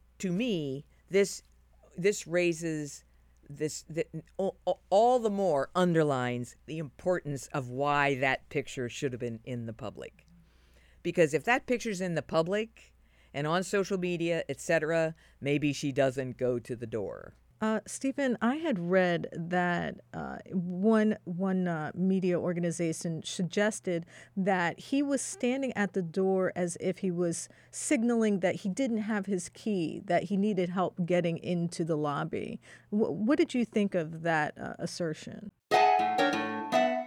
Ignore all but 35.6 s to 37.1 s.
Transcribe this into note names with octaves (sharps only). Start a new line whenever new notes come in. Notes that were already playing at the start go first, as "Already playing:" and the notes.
G#4 D#5 E5 F#5 G#5 A5
A2
D4 A#4 C#5 G5
A2
B3 E5 F#5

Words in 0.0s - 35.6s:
to me, this this raises this the, all, all the more underlines the importance of why that picture should have been in the public. Because if that picture's in the public and on social media, etc., maybe she doesn't go to the door. Uh, Stephen, I had read that uh, one one uh, media organization suggested that he was standing at the door as if he was signaling that he didn't have his key, that he needed help getting into the lobby. W- what did you think of that uh, assertion?